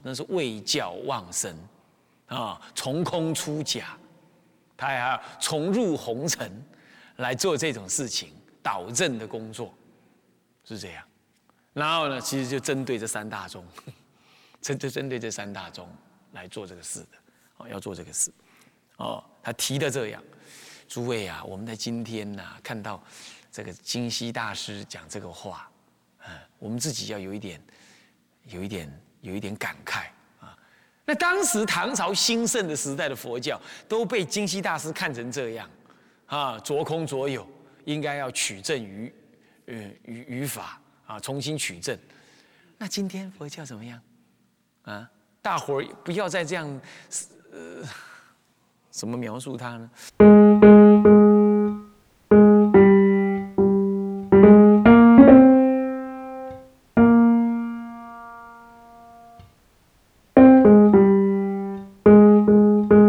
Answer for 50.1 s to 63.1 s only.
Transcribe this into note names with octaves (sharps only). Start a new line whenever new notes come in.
G#3
G#3
G#3
G#3
G3
G3
G3
G#3
A#3
C#4
C4
A#3
C4
G#3
G3
G#3
G#3
G#3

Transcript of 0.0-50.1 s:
那是为教忘身啊，从空出假，他还要重入红尘。来做这种事情导正的工作，是这样。然后呢，其实就针对这三大宗，针就针对这三大宗来做这个事的。哦，要做这个事。哦，他提的这样，诸位啊，我们在今天呐，看到这个金溪大师讲这个话，嗯，我们自己要有一点，有一点，有一点感慨啊。那当时唐朝兴盛的时代的佛教，都被金溪大师看成这样。啊，着空着有，应该要取证于，呃，于于法啊，重新取证。那今天佛教怎么样？啊，大伙儿不要再这样，呃，怎么描述它呢？